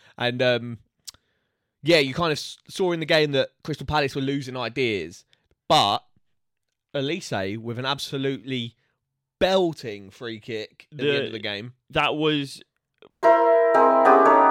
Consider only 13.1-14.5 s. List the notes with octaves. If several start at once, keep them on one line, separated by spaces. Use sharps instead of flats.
E4 A#4 C5 C6
G#3 C4 A#4
B3 C#4 G4 G#4
D#4 A4 C#5